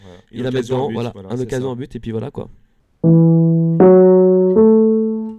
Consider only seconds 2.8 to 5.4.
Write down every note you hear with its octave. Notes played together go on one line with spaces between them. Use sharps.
E3
F#3
A3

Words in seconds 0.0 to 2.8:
voilà. il la met dedans, but, voilà, voilà, un occasion ça. en but et puis voilà quoi.